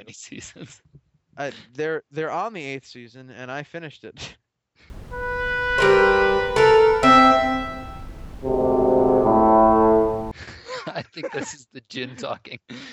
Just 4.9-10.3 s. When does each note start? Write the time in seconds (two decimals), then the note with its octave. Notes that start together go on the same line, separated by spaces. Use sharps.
5.12 B4
5.78 G3 A#4 C5
6.56 A4 A#4
7.03 C4 E5
8.44 D2 C3 G#3
9.23 A2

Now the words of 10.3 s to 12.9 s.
I think this is the gin talking.